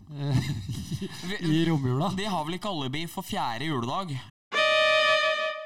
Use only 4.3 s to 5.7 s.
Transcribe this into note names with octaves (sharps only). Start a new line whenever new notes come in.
D5 D#5